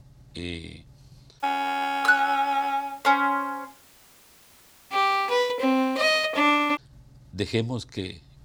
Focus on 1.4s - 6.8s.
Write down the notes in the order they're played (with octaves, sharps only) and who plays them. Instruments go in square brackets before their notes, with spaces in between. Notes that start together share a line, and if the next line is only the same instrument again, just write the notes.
[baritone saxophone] C#4
[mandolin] E6 F#6
C#4 C5
[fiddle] G4
B4
C4
D#5
D4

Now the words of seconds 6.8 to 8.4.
dejemos que,